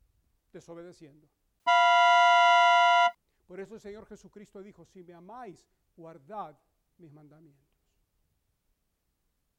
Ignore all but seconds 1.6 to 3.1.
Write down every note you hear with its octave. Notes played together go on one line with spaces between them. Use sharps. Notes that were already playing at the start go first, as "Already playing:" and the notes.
F5 B5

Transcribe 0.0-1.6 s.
desobedeciendo.